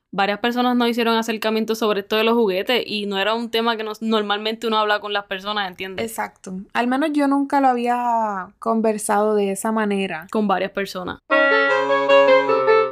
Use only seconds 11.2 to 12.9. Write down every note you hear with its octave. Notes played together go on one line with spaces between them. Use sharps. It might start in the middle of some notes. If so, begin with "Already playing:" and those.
C#4 D#4
A4
C#3 C5
C#5
C#3 C#5
C5
C3 A4
A4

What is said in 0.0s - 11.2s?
varias personas nos hicieron acercamientos sobre esto de los juguetes y no era un tema que nos, normalmente uno habla con las personas, ¿entiendes? Exacto. Al menos yo nunca lo había conversado de esa manera. Con varias personas.